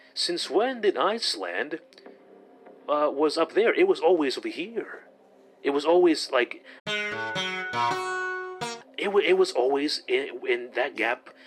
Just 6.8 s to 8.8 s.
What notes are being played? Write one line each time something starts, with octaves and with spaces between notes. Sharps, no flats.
G#3
A2
F#3
A#2
F#4
A#3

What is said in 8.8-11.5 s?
it. wa- It was always in, in that gap